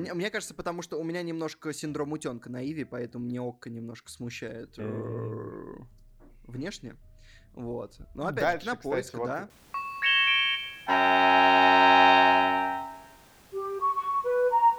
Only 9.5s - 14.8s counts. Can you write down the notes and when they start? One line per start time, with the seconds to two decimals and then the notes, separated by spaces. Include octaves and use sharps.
9.74 C#6
10.02 G#6 A#6 C#7 E7 F7 G7
10.27 D7 G7
10.89 F#2 E5 G5 G#5 A#5
13.52 G4
13.80 C#6
13.94 C#6
14.23 B4
14.50 A#5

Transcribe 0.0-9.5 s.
Мне, мне кажется, потому что у меня немножко синдром утенка на Иви, поэтому мне ОККО немножко смущает Мгм. внешне. Вот. Ну, опять Дальше, же, кинопоиск, кстати, вот да?